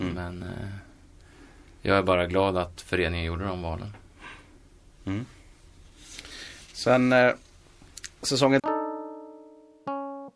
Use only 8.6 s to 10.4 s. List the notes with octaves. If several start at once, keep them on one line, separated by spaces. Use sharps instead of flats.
D4 D#4 A4
C#4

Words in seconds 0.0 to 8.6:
Mm. Men eh, jag är bara glad att föreningen gjorde de valen. Sen eh, säsongen